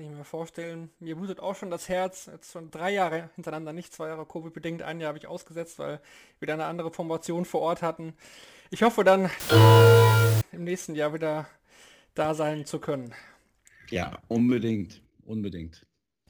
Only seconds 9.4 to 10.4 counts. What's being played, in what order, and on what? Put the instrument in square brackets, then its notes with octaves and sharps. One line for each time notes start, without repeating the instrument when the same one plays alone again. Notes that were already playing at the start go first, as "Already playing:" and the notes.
[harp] A2 E4 [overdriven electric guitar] A#4 B5